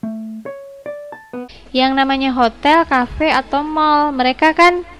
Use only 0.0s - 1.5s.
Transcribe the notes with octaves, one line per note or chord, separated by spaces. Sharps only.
A3
C#5
D5
A5
B3